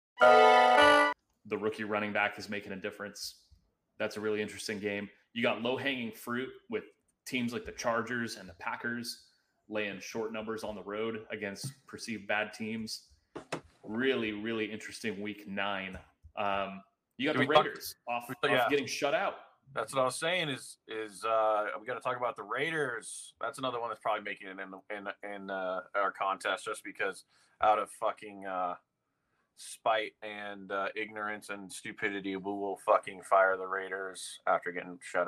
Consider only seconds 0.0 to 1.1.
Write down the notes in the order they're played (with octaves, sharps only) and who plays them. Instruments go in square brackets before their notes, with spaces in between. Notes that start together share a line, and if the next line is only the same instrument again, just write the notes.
[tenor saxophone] B3 [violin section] A4 B5 [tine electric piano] C5 D#5 F6
[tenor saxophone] D4 [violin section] B5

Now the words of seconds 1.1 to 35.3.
The rookie running back is making a difference. That's a really interesting game. You got low hanging fruit with teams like the Chargers and the Packers laying short numbers on the road against perceived bad teams. Really, really interesting week nine. Um, you got Can the we talk- Raiders off, yeah. off getting shut out. That's what I was saying. Is is uh, we got to talk about the Raiders? That's another one that's probably making it in the, in in uh, our contest just because out of fucking uh, spite and uh, ignorance and stupidity, we will fucking fire the Raiders after getting shut